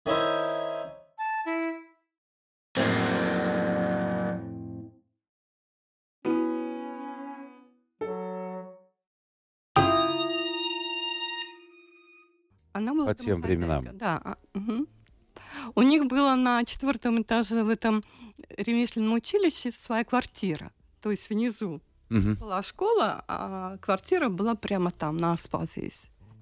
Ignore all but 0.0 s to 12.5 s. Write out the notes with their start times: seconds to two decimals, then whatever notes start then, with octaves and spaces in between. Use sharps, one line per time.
0.06 D#3 C#4 D#4 E4 C5
1.18 A5
1.46 E4
2.77 F2 A2 F#3 A#3 C4
6.25 B3 C#4 E4 F#4
8.01 F#3 A4
9.76 G1 C#3 E4 F4 G5 A#5 D#6